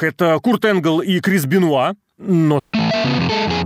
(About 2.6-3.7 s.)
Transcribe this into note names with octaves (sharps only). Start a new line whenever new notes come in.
E3 A3
A#3 E5
C#3 B3
F2 C3
G#3 A4
F2 G#4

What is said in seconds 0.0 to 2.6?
это Курт Энгл и Крис Бенуа. Но